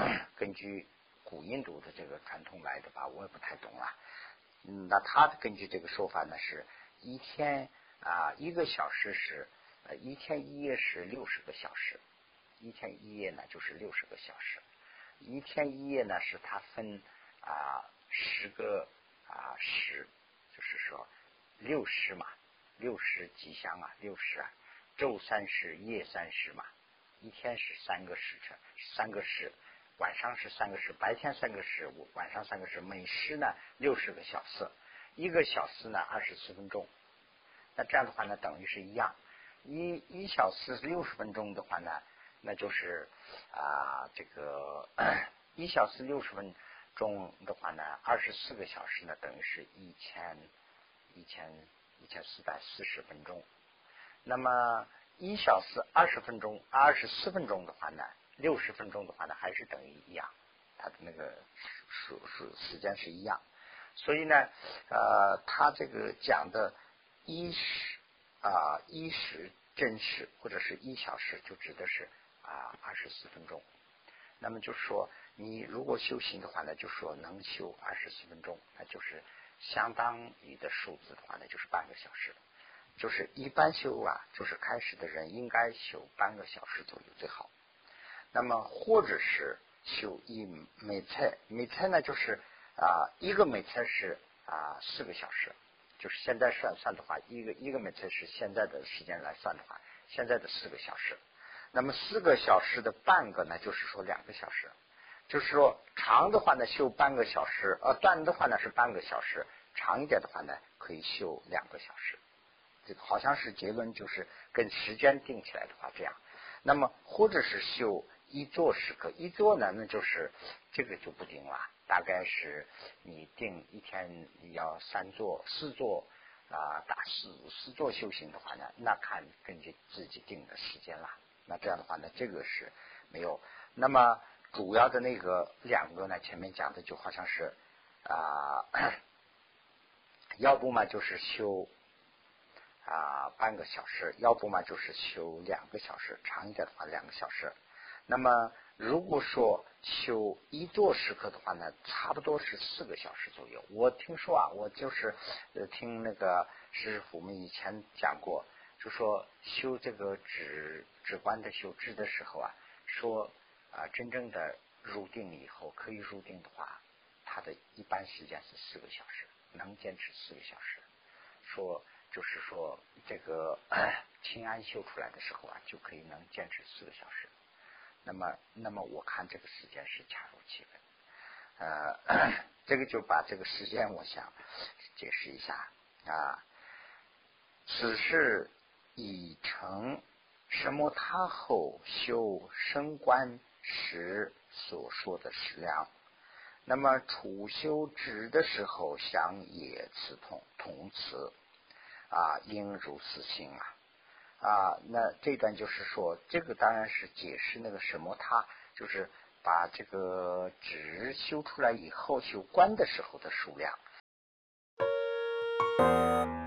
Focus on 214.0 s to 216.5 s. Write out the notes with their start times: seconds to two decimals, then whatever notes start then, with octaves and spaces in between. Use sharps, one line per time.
214.80 A#4 C#5
215.60 C#6
215.79 E2 C5 D5 F#5 D#6